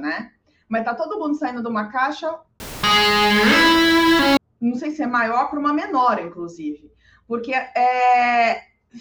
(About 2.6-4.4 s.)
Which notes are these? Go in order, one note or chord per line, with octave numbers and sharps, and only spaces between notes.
G#3
E4
C#4